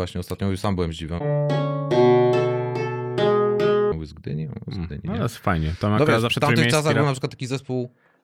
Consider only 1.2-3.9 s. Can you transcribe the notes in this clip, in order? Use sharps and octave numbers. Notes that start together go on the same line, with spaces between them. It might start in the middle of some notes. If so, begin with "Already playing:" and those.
Already playing: D3
C#4
B2
A4
A4
G#3
G#3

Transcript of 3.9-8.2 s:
mówił z Gdyni? Z Mm, Gdyni No nie? jest fajnie. Tam No wiesz, zawsze w tamtych czasach był na przykład taki zespół